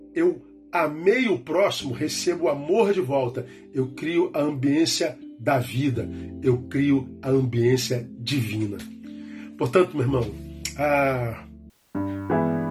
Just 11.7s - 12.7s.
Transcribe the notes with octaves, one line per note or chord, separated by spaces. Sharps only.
G2
E3 G#3 B3 E4